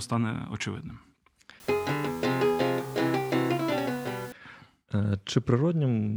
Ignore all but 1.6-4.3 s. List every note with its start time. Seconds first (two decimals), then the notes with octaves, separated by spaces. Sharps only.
1.68 F#2 G#4
1.87 D3 G3
2.04 E2
2.23 C3 F3 G#3
2.41 E2 G#4
2.59 C3 F3 G#3
2.78 C2
2.96 C3 E3 G#3
3.14 C2 G4
3.32 C3 E3 G#3 F#4
3.50 C#2 F4
3.59 E4
3.68 B2 G3 D4
3.78 C#4
3.87 C#2 B3
4.05 B2 G3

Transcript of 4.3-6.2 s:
Е, чи природнім